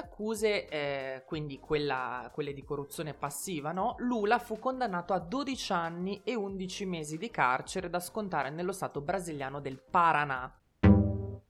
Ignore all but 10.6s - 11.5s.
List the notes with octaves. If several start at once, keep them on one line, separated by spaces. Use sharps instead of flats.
E2 G#2 G3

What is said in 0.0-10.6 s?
accuse, eh, quindi quella, quelle di corruzione passiva, no? Lula fu condannato a 12 anni e 11 mesi di carcere da scontare nello stato brasiliano del Paraná,